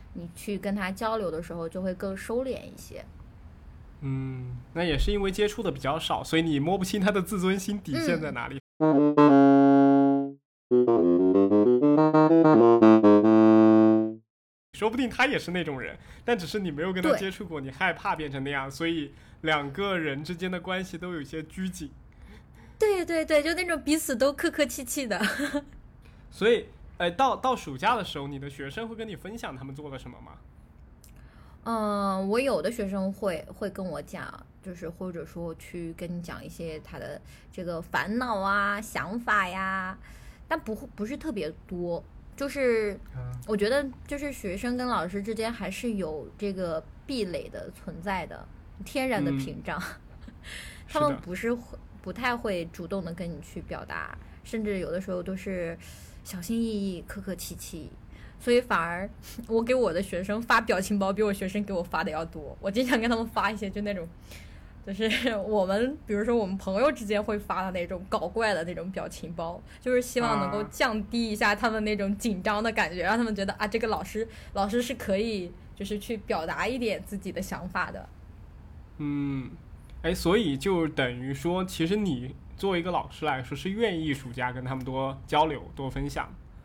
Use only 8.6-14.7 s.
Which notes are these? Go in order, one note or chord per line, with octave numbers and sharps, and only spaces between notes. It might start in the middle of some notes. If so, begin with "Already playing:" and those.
D#3
C#3
D3
D3
C#3
B2
A#2
E2
F2
F#2
G2
G#2
B2
D3
D#3
D#3
E3
D#3
A2
A#2
A2
G#2
A2